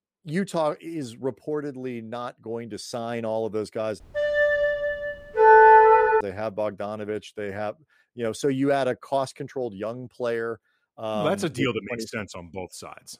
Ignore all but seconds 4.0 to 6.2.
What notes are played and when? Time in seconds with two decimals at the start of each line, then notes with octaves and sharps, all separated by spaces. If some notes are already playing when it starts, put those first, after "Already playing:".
4.14 D5
5.35 A4 B4